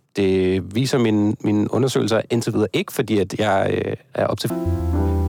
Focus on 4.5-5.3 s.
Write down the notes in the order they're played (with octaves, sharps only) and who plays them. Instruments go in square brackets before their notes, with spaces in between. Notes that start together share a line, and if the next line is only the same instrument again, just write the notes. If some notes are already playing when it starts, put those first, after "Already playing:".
Already playing: [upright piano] F3 C4 E4
[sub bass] F2
E2
[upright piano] E3 G3 D4